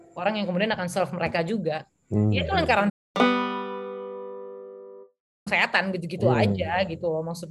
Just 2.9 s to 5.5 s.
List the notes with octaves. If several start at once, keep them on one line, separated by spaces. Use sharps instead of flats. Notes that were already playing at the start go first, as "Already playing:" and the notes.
G3 B3